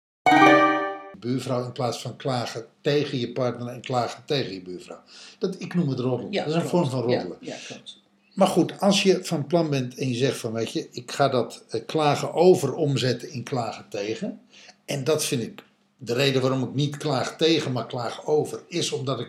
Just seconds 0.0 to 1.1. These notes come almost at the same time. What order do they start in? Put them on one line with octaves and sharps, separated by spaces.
F#5 D#4 G5 G4 D5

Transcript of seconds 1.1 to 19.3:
buurvrouw in plaats van klagen tegen je partner en klagen tegen je buurvrouw. Dat, ik noem het roddelen. Dat is een vorm van roddelen. Ja, ja, klopt. Maar goed, als je van plan bent en je zegt van weet je, ik ga dat eh, klagen over omzetten in klagen tegen. En dat vind ik de reden waarom ik niet klaag tegen, maar klaag over, is omdat ik